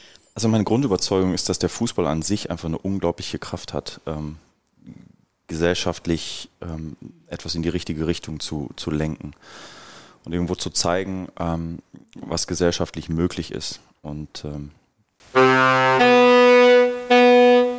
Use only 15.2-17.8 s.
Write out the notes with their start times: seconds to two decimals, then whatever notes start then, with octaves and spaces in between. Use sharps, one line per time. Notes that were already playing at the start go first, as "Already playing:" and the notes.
15.35 C3
15.99 B3
17.11 B3